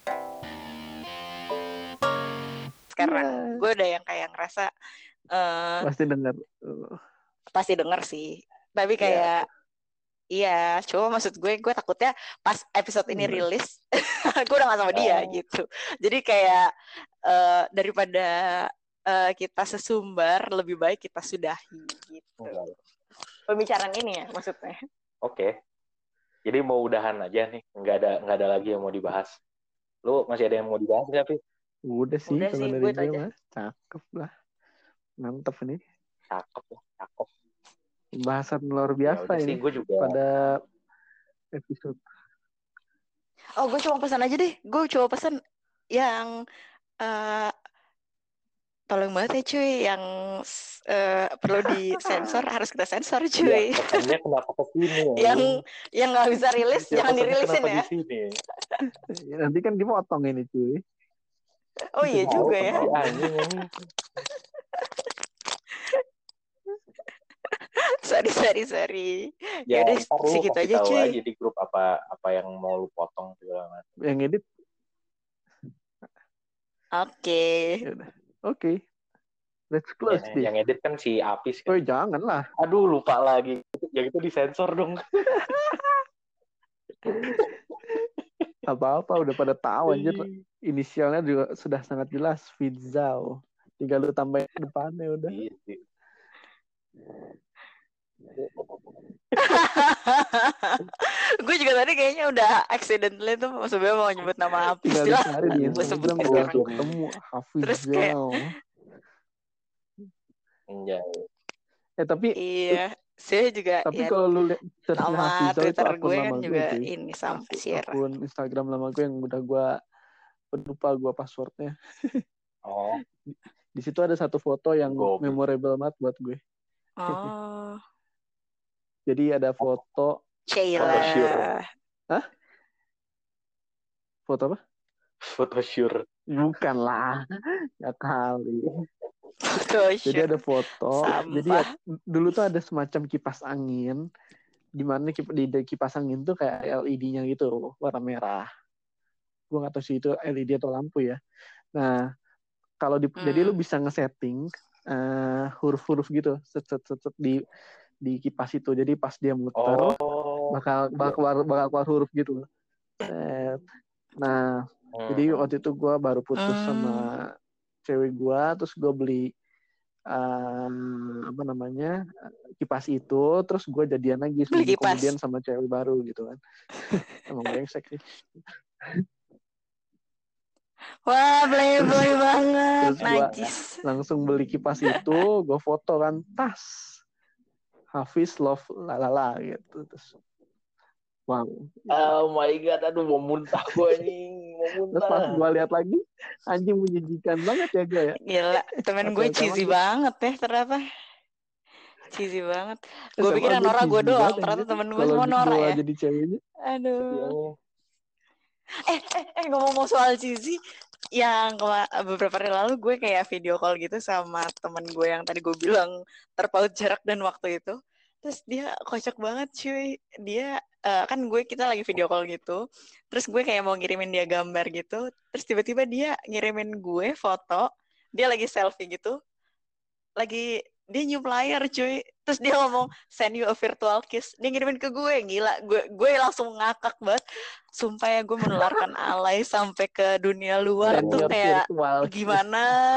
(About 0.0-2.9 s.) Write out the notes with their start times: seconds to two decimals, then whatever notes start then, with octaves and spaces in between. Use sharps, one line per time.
0.07 C3 E3 D5 F#5 G5
0.43 D#2
1.03 C4 F4
1.50 A4 D5 B5
2.02 C#3 G#3 A#3 A#4 C#5 D6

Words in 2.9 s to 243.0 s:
sekarang Iya. gue udah yang kayak ngerasa eh pasti dengar Uh, pasti denger sih tapi kayak Iya, cuma maksud gue, gue takutnya pas episode ini Hmm. rilis, gue udah gak sama dia Oh. gitu. Jadi kayak eh, daripada eh, kita sesumbar, lebih baik kita sudahi gitu. enggak. Pembicaraan ini ya maksudnya. Oke. Jadi mau udahan aja nih, nggak ada nggak ada lagi yang mau dibahas. Lu masih ada yang mau dibahas nggak, Pi? udah sih Udah sih, gue aja. mah cakep lah mantep ini Cakep ya, cakep. Bahasan luar Ya biasa sih, ini gue juga. pada episode Oh, gue cuma pesan aja deh. Gue cuma pesan yang eh tolong banget ya cuy, yang eh, perlu disensor harus kita sensor cuy. Ya, kenapa ke sini ya? yang yang nggak bisa rilis Ya, jangan dirilisin ya. di? Ya, nanti kan dipotong ini cuy Oh iya juga ya. Tahu, anjing, anjing. Sorry sorry sorry Ya, lu segitu aja, cuy. aja di grup apa apa yang mau lu potong segala macam. yang edit oke udah oke let's close Yang, this yang edit kan si Apis kan. oh jangan lah Aduh, lupa lagi. Yang itu disensor dong. apa apa udah pada tahu anjir inisialnya juga sudah sangat jelas Fizzao tinggal lu tambahin depannya udah Iya sih. gue juga tadi kayaknya udah accidentally tuh sebenarnya mau nyebut nama tinggal lah di gue sebut sekarang. ketemu Terus kayak- Iya. eh tapi iya saya juga tapi ya kalau lu lihat nama Twitter akun gue kan gue juga cuy. ini sama Sierra akun Instagram lama gue yang udah gue lupa gue passwordnya Oh, di situ ada satu foto yang Goblok. memorable banget buat gue oh jadi ada foto Sheila Photoshoot. foto apa foto sure. bukan lah ya kali Photoshoot. jadi ada foto Sampah. jadi ya, dulu tuh ada semacam kipas angin di mana kip- di, di kipas angin tuh kayak LED-nya gitu warna merah gue nggak tahu sih itu LED atau lampu ya nah kalau di Hmm. jadi lu bisa ngesetting eh, huruf-huruf gitu set, set, set, set di di kipas itu jadi pas dia muter Oh. bakal bakal keluar bakal keluar huruf gitu Set. nah Hmm. jadi waktu itu gue baru putus Hmm. sama cewek gue, terus gue beli um, apa namanya kipas itu, terus gue jadian lagi Beli seminggu kipas. kemudian sama cewek baru gitu kan. Emang brengsek sih. Wah, playboy banget, Terus gua- najis. Langsung beli kipas itu, gue foto kan tas Hafiz love lalala gitu terus. Wow. Oh my god, aduh mau muntah gue anjing, mau Terus pas muntah. gue lihat lagi, anjing menjijikan banget ya gue ya. Gila, temen gue cheesy banget ya ternyata. Cheesy banget. Gue pikir gua Nora gue doang, ternyata temen gue semua Nora gua ya. jadi ceweknya, Aduh. Iya. Eh, eh, eh ngomong-ngomong soal cheesy, yang beberapa hari lalu gue kayak video call gitu sama temen gue yang tadi gue bilang terpaut jarak dan waktu itu. Terus dia kocak banget cuy. Dia uh, kan gue kita lagi video call gitu. Terus gue kayak mau ngirimin dia gambar gitu. Terus tiba-tiba dia ngirimin gue foto. Dia lagi selfie gitu. Lagi dia new player cuy. Terus dia ngomong send you a virtual kiss. Dia ngirimin ke gue gila. Gue gue langsung ngakak banget. Sumpah ya gue menularkan alay sampai ke dunia luar send tuh kayak gimana?